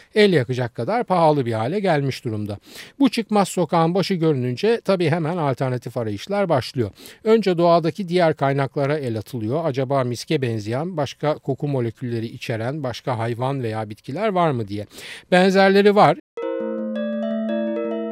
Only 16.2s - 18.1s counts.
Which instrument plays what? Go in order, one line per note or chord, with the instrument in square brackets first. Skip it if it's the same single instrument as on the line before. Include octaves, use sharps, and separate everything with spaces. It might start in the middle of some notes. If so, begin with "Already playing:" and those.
[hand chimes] A#4
E4 C5
A3
A3
A3 D5
A3
E5
A3
E4 D5
E4
A#4
A3
E5